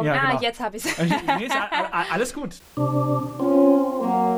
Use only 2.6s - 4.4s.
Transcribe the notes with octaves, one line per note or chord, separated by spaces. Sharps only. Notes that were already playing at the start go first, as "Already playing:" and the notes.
C3 D4
C4 C#4 F4
F#3 A#3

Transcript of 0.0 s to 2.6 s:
Ja, ah, genau. jetzt habe ich es. nee, alles gut.